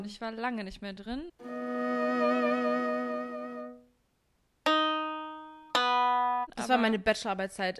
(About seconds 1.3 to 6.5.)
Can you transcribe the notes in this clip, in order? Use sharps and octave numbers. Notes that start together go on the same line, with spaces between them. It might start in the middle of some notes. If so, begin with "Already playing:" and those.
B3 D#5
D#4
B3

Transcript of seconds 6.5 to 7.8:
Das aber war meine Bachelorarbeitszeit.